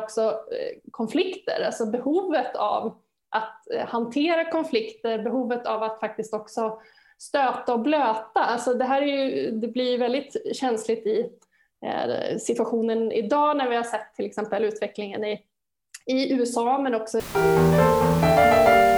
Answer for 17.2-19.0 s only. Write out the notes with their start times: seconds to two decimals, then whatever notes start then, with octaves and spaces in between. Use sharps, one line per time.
17.35 E3 G4 A#4
17.56 E2
17.72 D5
17.78 A#3 A4 C5
18.01 E2
18.22 D3 E5 G5
18.37 D5 F5
18.44 A#3
18.51 E5 G5
18.66 G3 D5 F5